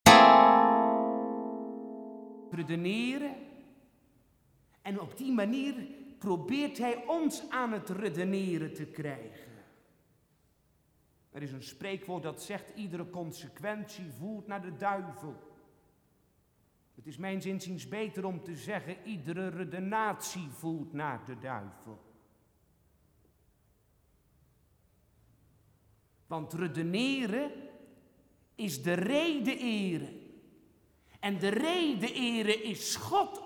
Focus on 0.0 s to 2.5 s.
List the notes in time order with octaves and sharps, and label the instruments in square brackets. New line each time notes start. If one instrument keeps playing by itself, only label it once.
[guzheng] A3 A#3 C4 E4 G#4 A4